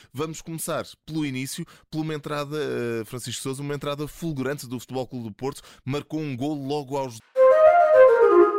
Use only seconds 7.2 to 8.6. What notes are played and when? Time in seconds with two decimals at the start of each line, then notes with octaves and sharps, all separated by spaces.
7.36 C5
7.50 D#5
7.65 F5
7.79 D#5
7.93 C5
8.07 A#4
8.21 G#4
8.30 F4
8.40 G#4